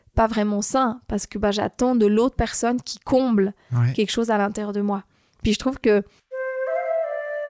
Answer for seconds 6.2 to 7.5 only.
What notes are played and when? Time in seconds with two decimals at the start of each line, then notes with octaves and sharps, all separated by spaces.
6.31 C5
6.67 E5
6.76 F5
6.84 E5
7.04 D5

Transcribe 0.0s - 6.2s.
pas vraiment sain, parce que bah, j'attends de l'autre personne qui comble ouais. quelque chose à l'intérieur de moi. Puis je trouve que